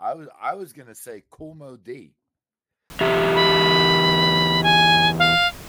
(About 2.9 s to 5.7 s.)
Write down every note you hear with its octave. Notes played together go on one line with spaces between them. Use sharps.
E2 G4 E5
B5
G#5
F5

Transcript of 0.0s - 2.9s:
I was I was gonna say Kool Moe Dee.